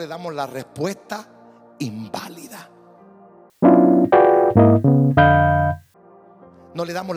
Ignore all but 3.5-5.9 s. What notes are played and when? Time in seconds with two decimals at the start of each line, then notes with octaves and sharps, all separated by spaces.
3.62 F#3 B3 C#4 D4 E4 F4
4.12 F4 F#4 G#4 B4 D5 G5
4.55 G#2 A#3 E4 D#5
4.84 C#3 B3
5.17 F2 D3 D#5 F5 B5 G6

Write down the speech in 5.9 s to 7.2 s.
No le damos